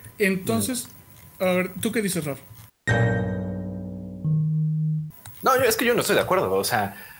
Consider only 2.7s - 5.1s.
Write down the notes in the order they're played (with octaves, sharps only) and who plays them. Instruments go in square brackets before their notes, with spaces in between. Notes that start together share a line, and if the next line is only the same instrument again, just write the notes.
[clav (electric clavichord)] B1 G2 [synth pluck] A#2 G6 A#6
[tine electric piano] D#3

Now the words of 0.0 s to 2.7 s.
entonces, a ver, ¿tú qué dices, Raf?